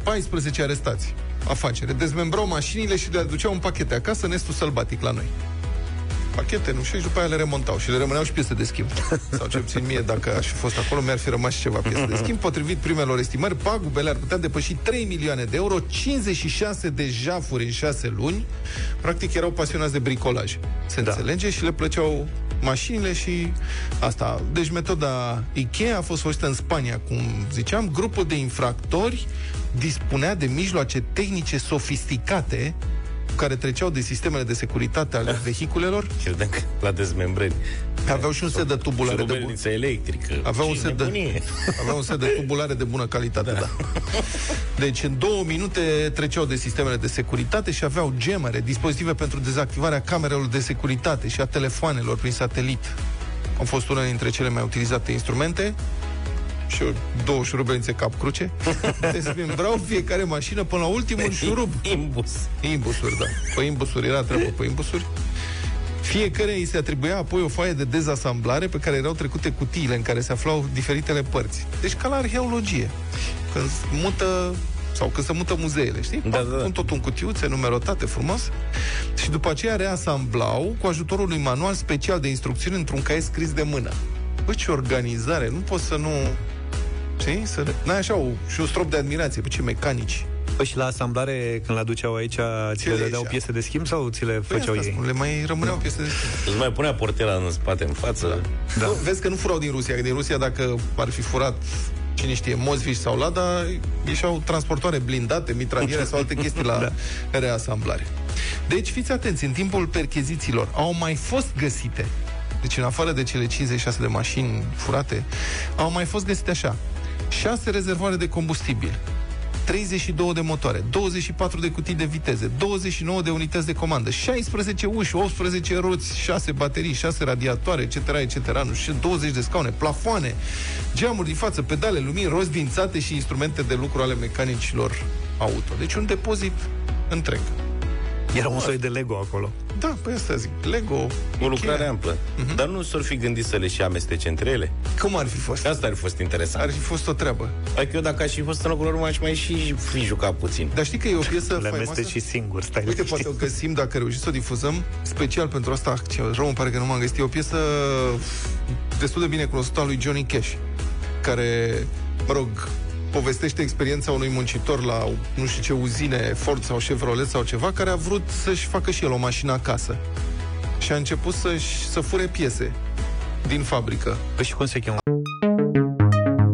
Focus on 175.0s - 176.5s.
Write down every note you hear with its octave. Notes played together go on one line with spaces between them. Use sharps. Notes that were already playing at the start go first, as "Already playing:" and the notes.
D3
D#6
G#3
D3
C#3
G#2
D#5
C#3
G#2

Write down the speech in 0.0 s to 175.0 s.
14 arestați. Afacere. Dezmembrau mașinile și le aduceau în pachete acasă în estul sălbatic la noi. Pachete, nu știu, și după aia le remontau și le rămâneau și piese de schimb. Sau ce puțin mie, dacă aș fi fost acolo, mi-ar fi rămas și ceva piese de schimb. Potrivit primelor estimări, pagubele ar putea depăși 3 milioane de euro, 56 de jafuri în 6 luni. Practic erau pasionați de bricolaj. Se da. înțelege și le plăceau mașinile și asta. Deci metoda Ikea a fost folosită în Spania, cum ziceam. Grupul de infractori dispunea de mijloace tehnice sofisticate care treceau de sistemele de securitate ale vehiculelor. Credeam că la dezmembrări. Aveau și un set de tubulare de bun... Șurubelniță electrică. Aveau un, Ce set de, nebunie. aveau un set de tubulare de bună calitate, da. da. Deci în două minute treceau de sistemele de securitate și aveau gemere, dispozitive pentru dezactivarea camerelor de securitate și a telefoanelor prin satelit. Au fost una dintre cele mai utilizate instrumente și o- două șurubelnițe cap-cruce. Dezmembrau fiecare mașină până la ultimul șurub. Imbus. Imbusuri, da. Pe imbusuri era treabă pe imbusuri. Fiecare îi se atribuia apoi o foaie de dezasamblare pe care erau trecute cutiile în care se aflau diferitele părți. Deci ca la arheologie. Când se mută sau când se mută muzeele, știi? Da, da, da. Pun tot în cutiuțe, numerotate frumos. Și după aceea reasamblau cu ajutorul unui manual special de instrucțiuni într-un caiet scris de mână. Bă, ce organizare! Nu poți să nu... Știi? Să... N-ai așa o, și un strop de admirație. Pe ce mecanici. Păi și la asamblare, când le aduceau aici, ți le le dădeau ieșea? piese de schimb sau ți le Păi făceau asta ei? spun, le mai rămâneau piese de Îți mai punea portela în spate, în față. Da. Nu, vezi că nu furau din Rusia, că din Rusia dacă ar fi furat cine știe, Mozviș sau Lada, ieșeau transportoare blindate, mitraliere sau alte chestii la da. reasamblare. Deci fiți atenți, în timpul perchezițiilor au mai fost găsite deci în afară de cele 56 de mașini furate, au mai fost găsite așa 6 rezervoare de combustibil 32 de motoare, 24 de cutii de viteze, 29 de unități de comandă, 16 uși, 18 roți, 6 baterii, 6 radiatoare, etc., etc., nu știu, 20 de scaune, plafoane, geamuri din față, pedale, lumini, roți dințate și instrumente de lucru ale mecanicilor auto. Deci un depozit întreg. Era un soi de Lego acolo. Da, păi asta zic. Lego, O lucrare Ikea. amplă. Mhm. Dar nu s-ar fi gândit să le și amestece între ele? Cum ar fi fost? Asta ar fi fost interesant. Ar fi fost o treabă. Adică eu dacă aș fi fost în locul lor, m-aș mai și fi jucat puțin. Dar știi că e o piesă Le faimoasă? amesteci și singur, stai Uite, liniștit. poate o găsim dacă reușim să o difuzăm special pentru asta. Ce rău, îmi pare că nu m-am găsit. E o piesă destul de bine cunoscută a lui Johnny Cash, care, mă rog, povestește experiența unui muncitor la nu știu ce uzine, Ford sau Chevrolet sau ceva, care a vrut să-și facă și el o mașină acasă. Și a început să-și, să fure piese din fabrică. Păi și cum se cheamă?